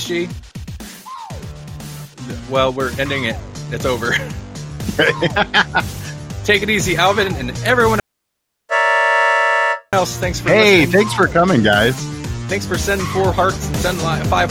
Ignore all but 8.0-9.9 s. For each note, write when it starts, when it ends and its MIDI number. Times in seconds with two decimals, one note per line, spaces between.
8.71 9.72 70
8.71 9.72 73
8.71 9.72 74
8.71 9.72 76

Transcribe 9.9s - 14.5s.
else. Thanks for. Hey, listening. thanks for coming, guys. Thanks for sending four hearts and send five